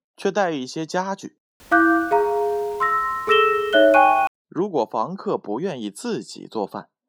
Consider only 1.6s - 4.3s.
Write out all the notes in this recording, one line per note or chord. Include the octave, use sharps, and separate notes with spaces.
E4 F5 D6 F#6 G6
G#4 F5 A#5
C6 E6 A#6
G#4 A4 E6 A#6 E7 G7
D#4 C#5 E5 F#6 G7
G5 G#5 C#6 F#6 D#7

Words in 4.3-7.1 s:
如果房客不愿意自己做饭，